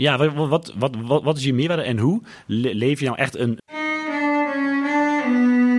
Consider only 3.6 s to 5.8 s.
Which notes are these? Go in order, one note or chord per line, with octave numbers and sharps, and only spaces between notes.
D#4
D4
C#4
D4
B3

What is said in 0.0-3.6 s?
Ja, wat, wat, wat, wat, is je meerwaarde en hoe leef je nou echt een,